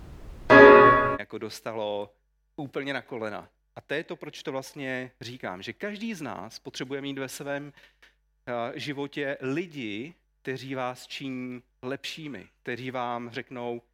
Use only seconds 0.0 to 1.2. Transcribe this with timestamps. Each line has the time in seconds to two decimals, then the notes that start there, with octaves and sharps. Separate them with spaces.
0.50 B2 G#3 C#4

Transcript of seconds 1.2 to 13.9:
jako dostalo úplně na kolena. A to je to, proč to vlastně říkám, že každý z nás potřebuje mít ve svém eh, životě lidi, kteří vás činí lepšími, kteří vám řeknou,